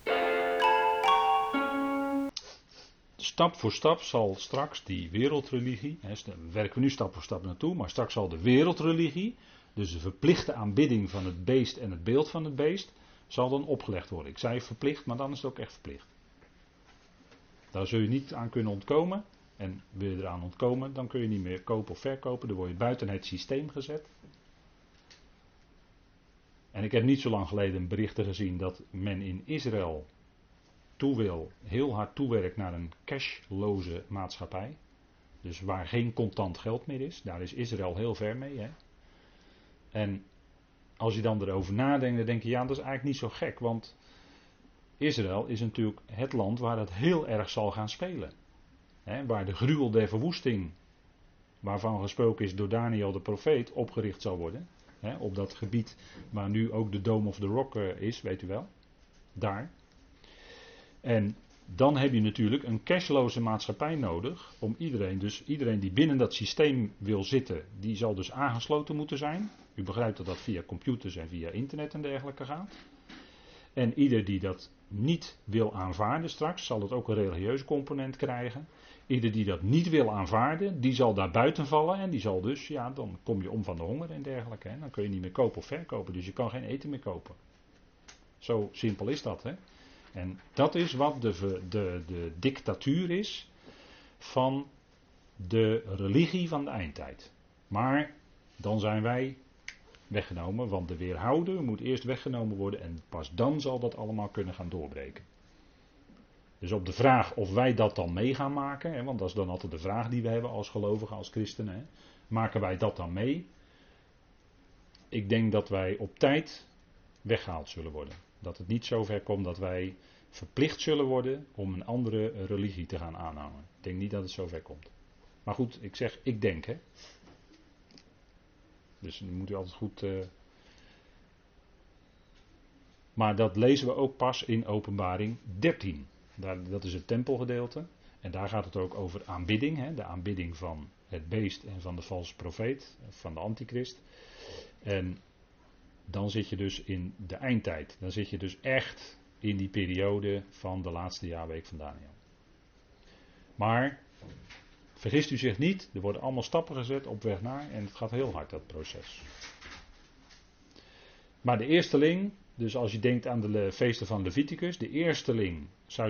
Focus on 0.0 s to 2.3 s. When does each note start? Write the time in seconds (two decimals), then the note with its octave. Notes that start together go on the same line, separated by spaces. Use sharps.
0.07 A4 C5 F5
0.60 A5 B5 G#6
1.04 G5 A#5 C#6
1.54 C#4